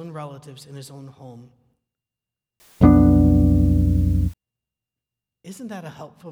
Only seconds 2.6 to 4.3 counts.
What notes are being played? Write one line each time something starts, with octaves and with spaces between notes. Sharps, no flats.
B1 F2 B3 D4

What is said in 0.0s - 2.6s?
own relatives, in his own home.